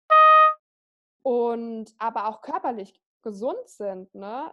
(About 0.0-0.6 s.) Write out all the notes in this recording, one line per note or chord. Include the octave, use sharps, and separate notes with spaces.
D#5